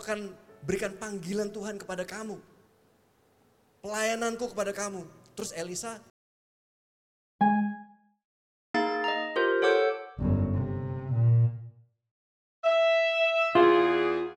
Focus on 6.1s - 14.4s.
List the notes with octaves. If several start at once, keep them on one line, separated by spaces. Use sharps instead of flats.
G#3 G#5
A#3 D#4 G#4 F5 A6
D#5 A#5
F4 G4 A#4 C5
A4 C#5 F#5 D6 E6 G6
G1 F#2
C3
A#2
E5
E2 F4 G#4